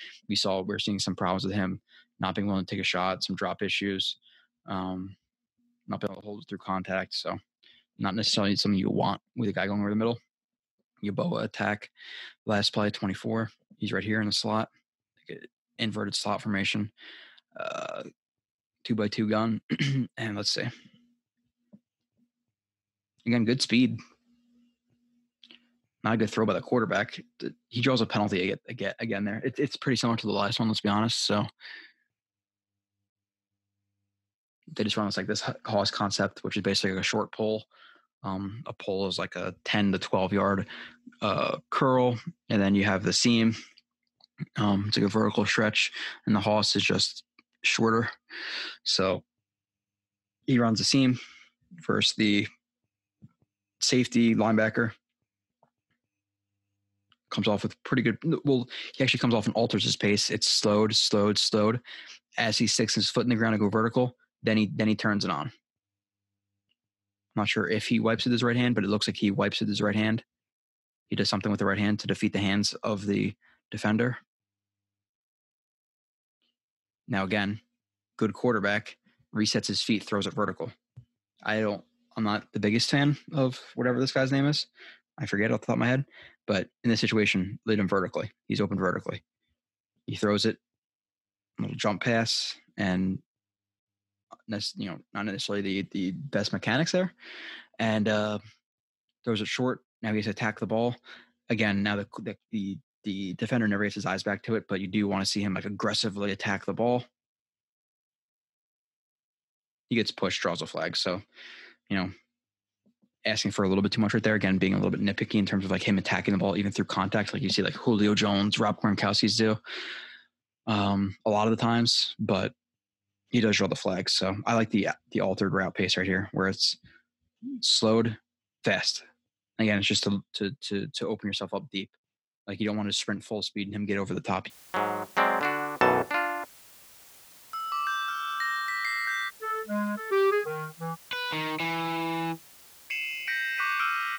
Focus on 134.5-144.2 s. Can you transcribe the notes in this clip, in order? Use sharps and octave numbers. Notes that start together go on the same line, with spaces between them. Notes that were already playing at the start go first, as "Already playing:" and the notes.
G#2 F#3
F#3 G#3 C4 D5
D3 D4 F#4
B1 F#2 B2 E3 A4 A5
D4 F4
E6
D6
G6
F6
A#6
B6
C7
G6
A4
G#3
A4
G4
G#4
D#3
E3
B4
D#3
E3
C7 C#7 D#7 E7 F#7
G6 A#6 B6 C#7 D7
C#6 D6 F#6 G6 B6 D#7
E6 F6 D7 D#7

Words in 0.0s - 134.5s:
we saw, we're seeing some problems with him not being willing to take a shot, some drop issues, um, not being able to hold it through contact. So not necessarily something you want with a guy going over the middle. Yeboah attack, last play 24. He's right here in the slot inverted slot formation, uh, two by two gun, and let's see. Again, good speed. Not a good throw by the quarterback. He draws a penalty again, there. It, it's pretty similar to the last one, let's be honest. So they just run this like this Hoss concept, which is basically a short pull. Um, a pull is like a 10 to 12 yard uh, curl, and then you have the seam, um, it's like a vertical stretch, and the Hoss is just shorter. So he runs a seam versus the safety linebacker. Comes off with pretty good. Well, he actually comes off and alters his pace. It's slowed, slowed, slowed. As he sticks his foot in the ground and go vertical, then he then he turns it on. I'm not sure if he wipes with his right hand, but it looks like he wipes with his right hand. He does something with the right hand to defeat the hands of the defender. Now, again, good quarterback resets his feet, throws it vertical. I don't, I'm not the biggest fan of whatever this guy's name is. I forget off the top of my head, but in this situation, lead him vertically. He's open vertically. He throws it, little jump pass, and you know, not necessarily the the best mechanics there, and uh, throws it short. Now he's attack the ball again. Now the, the the the defender never gets his eyes back to it, but you do want to see him like aggressively attack the ball. he gets pushed, draws a flag. So, you know, asking for a little bit too much right there. Again, being a little bit nitpicky in terms of like him attacking the ball even through contact, like you see like Julio Jones, Rob Gronkowski's do um, a lot of the times, but he does draw the flag. So I like the the altered route pace right here, where it's slowed, fast. Again, it's just to to to, to open yourself up deep. Like you don't want to sprint full speed and him get over the top.